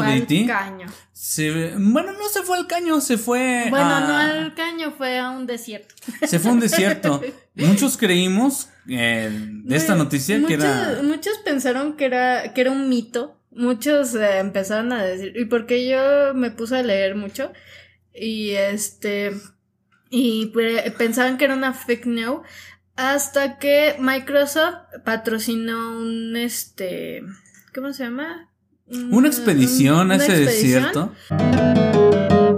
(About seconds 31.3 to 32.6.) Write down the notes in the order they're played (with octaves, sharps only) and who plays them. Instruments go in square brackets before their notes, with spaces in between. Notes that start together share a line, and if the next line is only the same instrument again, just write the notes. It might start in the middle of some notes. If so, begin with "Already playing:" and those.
Already playing: [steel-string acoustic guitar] G2 D#3
A3 B3
C4
A3 B3
A3 B3
G#3 A#3
G3 A3
G#3 A#3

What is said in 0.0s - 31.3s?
de E.T. Se, bueno, no se fue al caño, se fue. Bueno, no al caño, fue a un desierto. Se fue a un desierto. muchos creímos eh, de esta noticia que era. Muchos pensaron que era, que era un mito. Muchos eh, empezaron a decir. Y porque yo me puse a leer mucho. Y este. Y pensaban que era una fake news hasta que Microsoft patrocinó un este. ¿Cómo se llama? Una expedición a ese desierto.